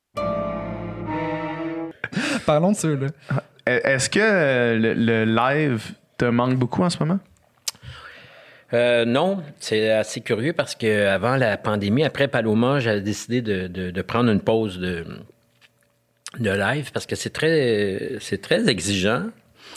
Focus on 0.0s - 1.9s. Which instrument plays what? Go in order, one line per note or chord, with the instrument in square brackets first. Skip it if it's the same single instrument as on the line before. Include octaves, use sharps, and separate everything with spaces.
[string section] A1 G#2 F3 [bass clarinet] A3 [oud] D5
[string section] D#3 E3 [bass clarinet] D#4
[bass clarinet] E4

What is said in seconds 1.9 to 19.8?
Parlons de ceux-là. Est-ce que euh, le, le live te manque beaucoup en ce moment? Euh, non, c'est assez curieux parce que avant la pandémie, après Paloma, j'avais décidé de, de- de prendre une pause de, de live parce que c'est très, c'est très exigeant.